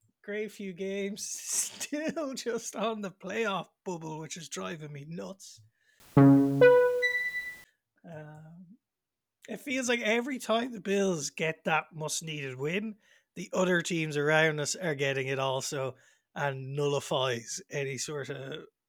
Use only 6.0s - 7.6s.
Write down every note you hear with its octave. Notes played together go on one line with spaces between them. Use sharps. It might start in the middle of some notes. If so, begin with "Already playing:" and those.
C#3
B4
B6